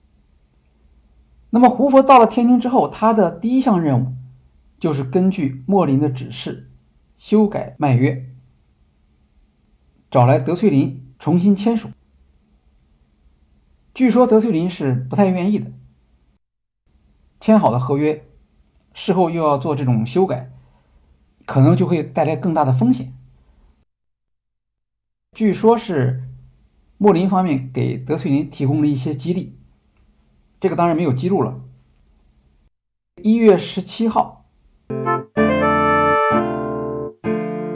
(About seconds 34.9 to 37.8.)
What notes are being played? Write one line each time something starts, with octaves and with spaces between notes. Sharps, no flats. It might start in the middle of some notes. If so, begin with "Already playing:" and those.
Already playing: C3 A3
F4 A4
F2 D3 A3 D5
C5
A4 D5
D2 C3 A3 D4 F4
D3 F3 A3 F4